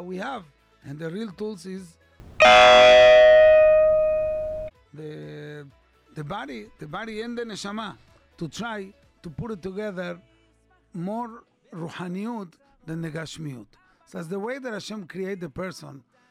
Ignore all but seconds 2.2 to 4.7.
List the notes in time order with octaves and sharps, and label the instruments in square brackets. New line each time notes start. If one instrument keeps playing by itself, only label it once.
[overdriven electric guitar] D#5 F#5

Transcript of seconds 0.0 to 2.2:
we have, and the real tools is